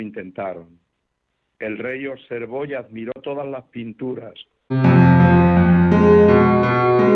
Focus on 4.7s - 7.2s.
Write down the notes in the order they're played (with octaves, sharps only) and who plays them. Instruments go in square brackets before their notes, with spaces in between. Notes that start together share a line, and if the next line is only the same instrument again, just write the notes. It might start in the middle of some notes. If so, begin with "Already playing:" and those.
Already playing: [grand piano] C3
F2
F3
F2
G#3
B2
B2
G#3